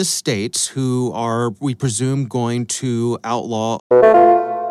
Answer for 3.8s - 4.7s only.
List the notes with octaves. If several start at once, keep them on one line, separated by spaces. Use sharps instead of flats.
B2
A3
F4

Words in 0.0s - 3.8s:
the states who are, we presume, going to outlaw